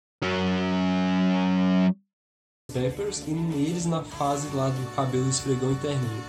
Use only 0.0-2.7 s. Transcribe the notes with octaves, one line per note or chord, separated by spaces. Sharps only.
F#3 C#4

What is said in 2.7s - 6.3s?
Peppers e eles na fase lá do cabelo esfregão interninho.